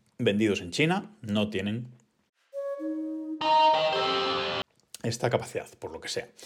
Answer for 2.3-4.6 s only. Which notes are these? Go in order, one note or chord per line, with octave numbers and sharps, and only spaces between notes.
C#5
D#4
D#4 D#5 A#5
A#4 G5
G4 A4 C5